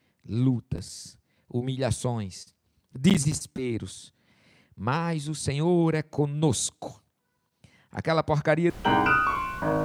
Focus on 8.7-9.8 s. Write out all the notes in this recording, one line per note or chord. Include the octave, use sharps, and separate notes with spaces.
C2 G#2 G5 A#5 G6 F#7
D#6 F6 F#6 D7 E7
C6 C#6
G#1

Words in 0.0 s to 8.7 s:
lutas, humilhações, desesperos, mas o Senhor é conosco. Aquela porcaria